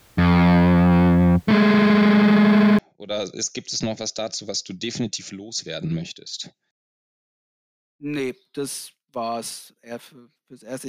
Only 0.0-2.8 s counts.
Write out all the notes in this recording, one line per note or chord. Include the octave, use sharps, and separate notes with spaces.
F2
G#3 A3